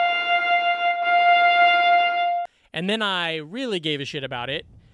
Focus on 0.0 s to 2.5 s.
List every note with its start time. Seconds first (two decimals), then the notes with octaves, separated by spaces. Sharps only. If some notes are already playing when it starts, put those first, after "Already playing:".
Already playing: F5
1.03 F5